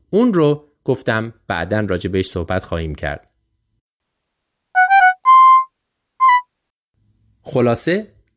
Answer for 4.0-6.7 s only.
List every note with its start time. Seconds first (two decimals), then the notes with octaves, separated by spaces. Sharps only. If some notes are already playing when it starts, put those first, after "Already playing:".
4.76 F#5
4.90 G5
5.01 F#5
5.26 C6
6.21 C6
6.29 B5